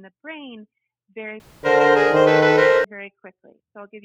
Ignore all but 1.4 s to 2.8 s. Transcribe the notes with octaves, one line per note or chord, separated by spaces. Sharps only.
D3 A#4 C5
A#4 C5
G#4 A#4
D#3 C5
A4 B4
A4 B4
A#4 C5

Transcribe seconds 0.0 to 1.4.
the brain very,